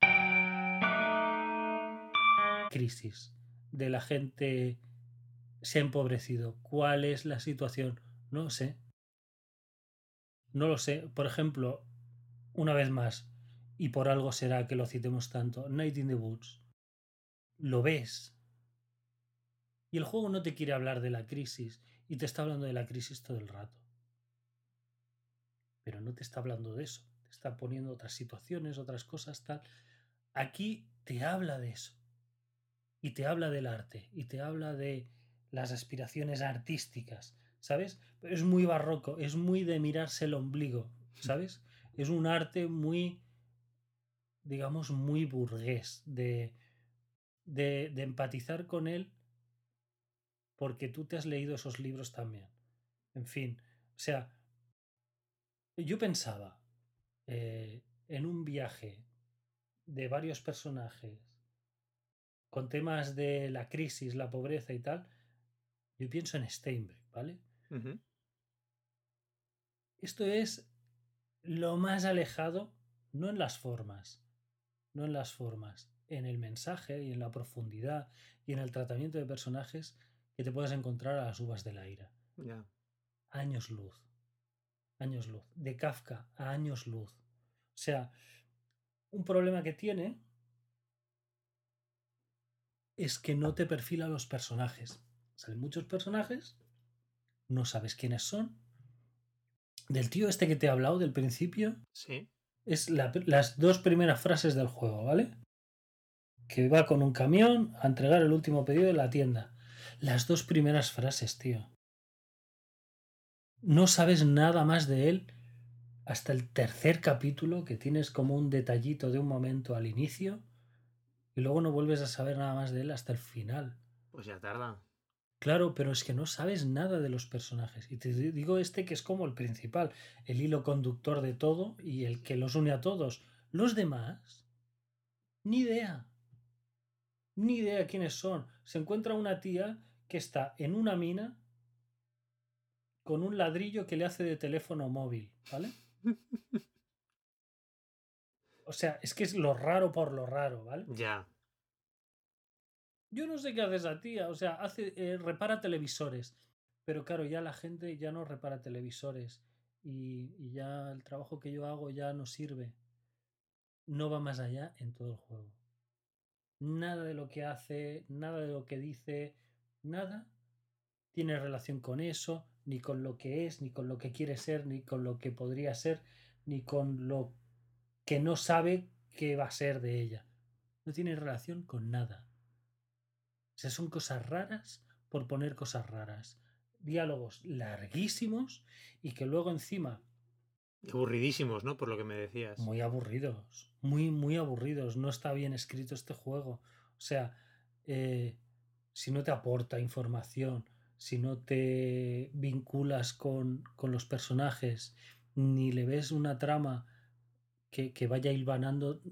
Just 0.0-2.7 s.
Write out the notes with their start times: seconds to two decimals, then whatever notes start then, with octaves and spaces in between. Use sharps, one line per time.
0.03 F#3 G5
0.82 A3 D#4 E5 D6 F#6
2.15 D6
2.38 G#3